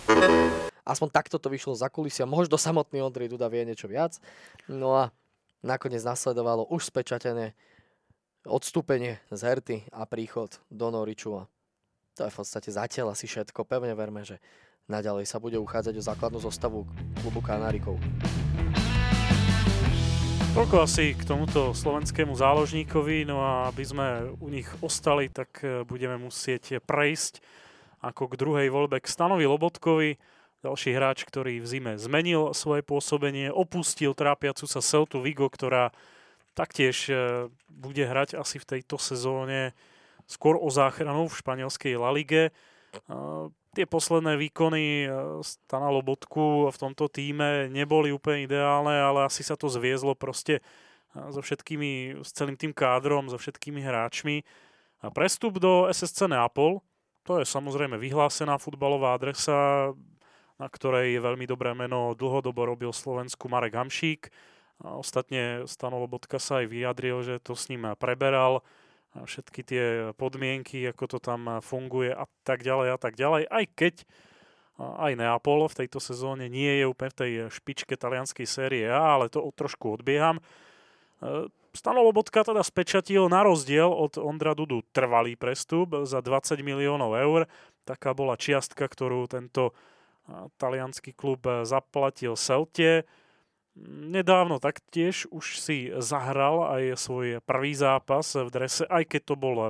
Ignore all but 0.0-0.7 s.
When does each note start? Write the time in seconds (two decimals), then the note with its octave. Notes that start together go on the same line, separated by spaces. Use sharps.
0.08 A2
0.15 E2
0.21 F#3
0.28 E2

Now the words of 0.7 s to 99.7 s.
Aspoň takto to vyšlo za kulisia. Možno samotný Ondrej Duda vie niečo viac. No a nakoniec nasledovalo už spečatené odstúpenie z Herty a príchod do Noriču. To je v podstate zatiaľ asi všetko. Pevne verme, že naďalej sa bude uchádzať o základnú zostavu klubu Kanárikov. Toľko asi k tomuto slovenskému záložníkovi, no a aby sme u nich ostali, tak e, budeme musieť prejsť ako k druhej voľbe k Stanovi Lobotkovi, ďalší hráč, ktorý v zime zmenil svoje pôsobenie, opustil trápiacu sa Celtu Vigo, ktorá taktiež e, bude hrať asi v tejto sezóne skôr o záchranu v španielskej La Lige tie posledné výkony e, Stana Lobotku v tomto týme neboli úplne ideálne, ale asi sa to zviezlo proste e, so všetkými, s celým tým kádrom, so všetkými hráčmi. A prestup do SSC Neapol, to je samozrejme vyhlásená futbalová adresa, na ktorej je veľmi dobré meno, dlhodobo robil Slovensku Marek Hamšík. A ostatne Stano Lobotka sa aj vyjadril, že to s ním preberal všetky tie podmienky, ako to tam funguje a tak ďalej a tak ďalej. Aj keď aj Neapol v tejto sezóne nie je úplne v tej špičke talianskej série A, ale to trošku odbieham. E, Stano Lobotka teda spečatil na rozdiel od Ondra Dudu trvalý prestup za 20 miliónov eur. Taká bola čiastka, ktorú tento talianský klub zaplatil Celte. Nedávno taktiež už si zahral aj svoj prvý zápas v drese, aj keď to bol